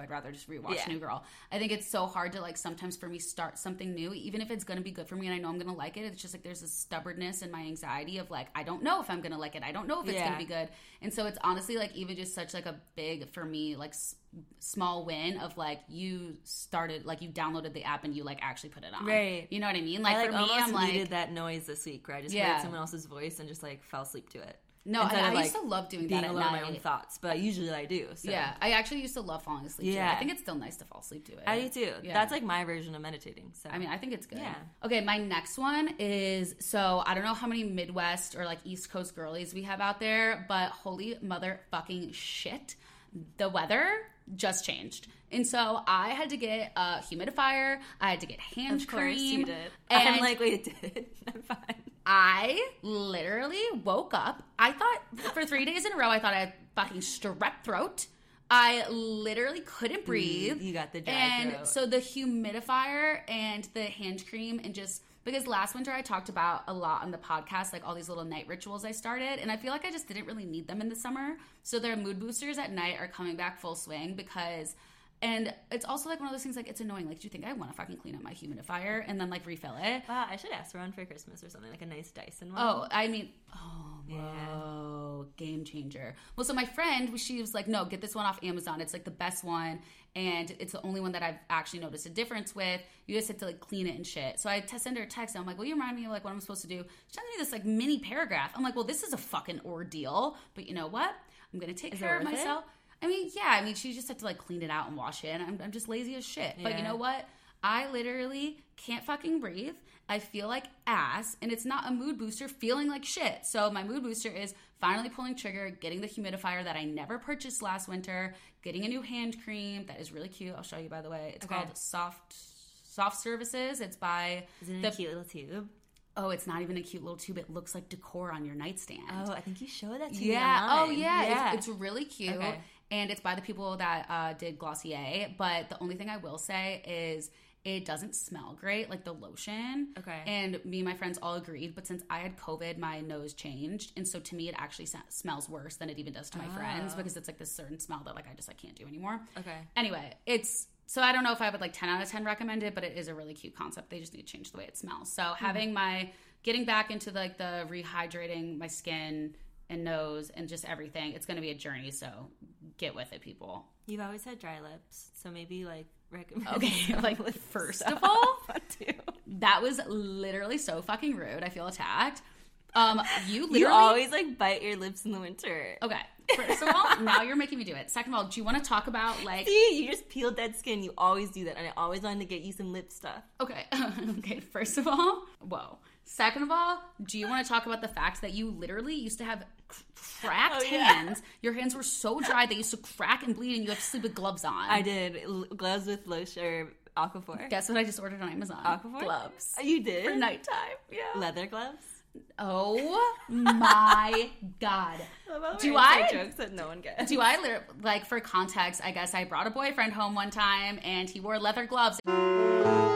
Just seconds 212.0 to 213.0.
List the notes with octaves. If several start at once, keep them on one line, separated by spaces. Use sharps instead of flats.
F#3 F4
A3
A2 G#4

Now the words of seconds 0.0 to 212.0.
I'd rather just rewatch Yeah. New Girl. I think it's so hard to like sometimes for me start something new, even if it's gonna be good for me and I know I'm gonna like it. It's just like there's this stubbornness and my anxiety of like I don't know if I'm gonna like it. I don't know if it's Yeah. gonna be good. And so it's honestly like even just such like a big for me like s- small win of like you started like you downloaded the app and you like actually put it on. Right. You know what I mean? Like, I like for me, I'm like needed that noise this week where I just Yeah. heard someone else's voice and just like fell asleep to it. No, I, I used like, to love doing being that at alone night. my own thoughts, but usually I do. So. Yeah, I actually used to love falling asleep. Yeah, Yeah. I think it's still nice to fall asleep to it. I do too. Yeah. That's like my version of meditating. So I mean, I think it's good. Yeah. Okay, my next one is so I don't know how many Midwest or like East Coast girlies we have out there, but holy motherfucking shit, the weather just changed. And so I had to get a humidifier. I had to get hand of course cream. you did. And I'm like, wait, it did. I'm fine. I literally woke up. I thought for three days in a row, I thought I had fucking strep throat. I literally couldn't breathe. You got the dry and throat. so the humidifier and the hand cream and just because last winter I talked about a lot on the podcast, like all these little night rituals I started, and I feel like I just didn't really need them in the summer. So their mood boosters at night are coming back full swing because. And it's also like one of those things like it's annoying. Like, do you think I want to fucking clean up my humidifier and then like refill it? Wow, I should ask for one for Christmas or something like a nice Dyson one. Oh, I mean, oh, Yeah. game changer. Well, so my friend, she was like, no, get this one off Amazon. It's like the best one, and it's the only one that I've actually noticed a difference with. You just have to like clean it and shit. So I t- send her a text. And I'm like, will you remind me of like what I'm supposed to do? She sends me this like mini paragraph. I'm like, well, this is a fucking ordeal, but you know what? I'm gonna take Is care of myself. it? I mean, yeah. I mean, she just had to like clean it out and wash it. And I'm, I'm just lazy as shit. But you know what? I literally can't fucking breathe. I feel like ass, and it's not a mood booster feeling like shit. So, my mood booster is finally pulling trigger, getting the humidifier that I never purchased last winter, getting a new hand cream that is really cute. I'll show you, by the way. It's Okay. called Soft Soft Services. It's by Is it the a cute little tube? oh, it's not even a cute little tube. It looks like decor on your nightstand. Oh, I think you showed that to me. Yeah. Oh, online. yeah. It's, it's really cute. Okay. And it's by the people that uh, did Glossier. But the only thing I will say is it doesn't smell great, like the lotion. Okay. And me and my friends all agreed. But since I had COVID, my nose changed. And so to me, it actually sa- smells worse than it even does to my friends Oh. because it's like this certain smell that like I just like can't do anymore. Okay. Anyway, it's so I don't know if I would like 10 out of 10 recommend it, but it is a really cute concept. They just need to change the way it smells. So having my getting back into like the rehydrating my skin and nose and just everything, it's going to be a journey. So get with it, people. You've always had dry lips, so maybe like recommend. Okay, like first of all, that was literally so fucking rude. I feel attacked. Um, you literally You always like bite your lips in the winter. okay. First of all, now you're making me do it. Second of all, do you want to talk about like See, you just peel dead skin. You always do that, and I always wanted to get you some lip stuff. Okay. okay. First of all, whoa. Second of all, do you want to talk about the fact that you literally used to have cracked Oh, yeah. hands? Your hands were so dry they used to crack and bleed, and you had to sleep with gloves on. I did L- gloves with lotion or aquaphor. Guess what I just ordered on Amazon? Aquaphor Gloves You did for nighttime. Yeah. leather gloves. Oh my god. Do I jokes that no one gets? Do I like for context? I guess I brought a boyfriend home one time, and he wore leather gloves.